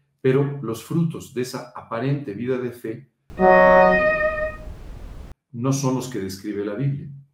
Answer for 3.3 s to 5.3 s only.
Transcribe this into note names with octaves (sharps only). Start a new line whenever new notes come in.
F#3 D#5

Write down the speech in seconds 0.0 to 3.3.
pero los frutos de esa aparente vida de fe